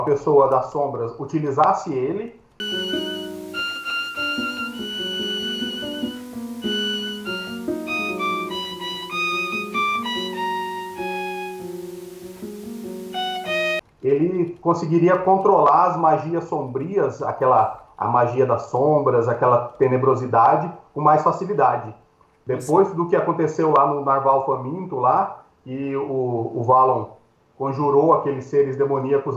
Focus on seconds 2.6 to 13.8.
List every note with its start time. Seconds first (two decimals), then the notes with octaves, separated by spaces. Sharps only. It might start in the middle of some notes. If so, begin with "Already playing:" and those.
Already playing: G#3 F#6
2.72 F#3
2.93 D#4
3.55 F6
3.86 F6
4.16 D4 F6
4.38 B3
4.58 A#3
4.78 G#3 F#6
4.98 F#3
5.19 G#3
5.40 A#3
5.61 B3
5.82 D4
6.02 B3
6.33 A#3
6.64 G#3 F#6
7.26 F#3 F6
7.47 A#3
7.68 D#4
7.88 F4 D#6
7.99 G#3
8.08 F#3
8.20 D6
8.29 F3
8.50 F#3 B5
8.71 F3
8.81 B5
8.92 F3
9.12 F3 D#6
9.32 F#3
9.53 G#3
9.74 G#3 D6
9.95 A#3
10.05 B5
10.15 F#3
10.35 A#5
10.97 F#3 G#5
11.60 F3
12.22 F#3
12.42 G#3
12.63 A#3
12.83 F#3
13.14 F#5
13.46 F3 D#5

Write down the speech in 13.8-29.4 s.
ele conseguiria controlar as magias sombrias, aquela a magia das sombras, aquela tenebrosidade, com mais facilidade. Depois do que aconteceu lá no Narval Faminto, lá, e o, o Valon conjurou aqueles seres demoníacos